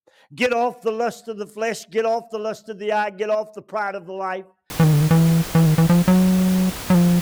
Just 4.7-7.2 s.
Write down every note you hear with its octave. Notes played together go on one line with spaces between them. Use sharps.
E3
D#3
D3
D#3
E3
E3
D#3
E3
F3
F#3
F#3
F3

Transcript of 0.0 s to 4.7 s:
Get off the lust of the flesh, get off the lust of the eye, get off the pride of the life,